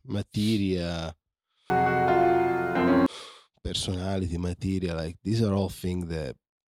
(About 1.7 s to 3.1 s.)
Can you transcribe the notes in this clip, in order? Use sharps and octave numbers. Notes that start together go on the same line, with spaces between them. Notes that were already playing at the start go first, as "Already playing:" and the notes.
Already playing: F2 C3 F#3 F#4 G#4
F#4
F4
F#2 F3 C4
C#4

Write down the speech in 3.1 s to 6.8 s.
personality, materia, like these are all things that